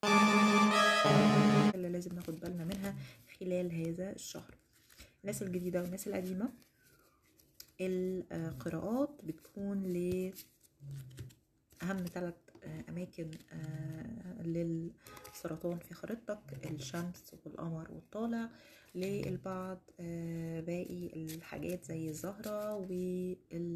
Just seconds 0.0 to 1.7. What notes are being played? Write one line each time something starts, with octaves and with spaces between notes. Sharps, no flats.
G#3 A5 D6
D#5 E5 G#6
D3 G#3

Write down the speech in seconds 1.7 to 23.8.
اللي لازم ناخد بالنا منها خلال هذا الشهر؟ الناس الجديدة والناس القديمة القراءات بتكون ل أهم ثلاث أماكن للسرطان في خريطتك الشمس والقمر والطالع للبعض باقي الحاجات زي الزهرة